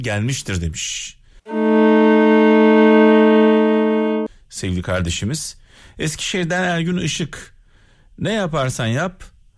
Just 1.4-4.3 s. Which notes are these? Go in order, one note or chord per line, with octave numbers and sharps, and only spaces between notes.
A3 D#4